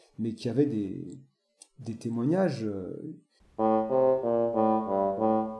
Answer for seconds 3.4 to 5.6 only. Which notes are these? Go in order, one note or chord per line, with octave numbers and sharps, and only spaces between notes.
A2
C3
A#2
A2
G2
A2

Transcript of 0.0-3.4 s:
mais qui avait des, des témoignages euh,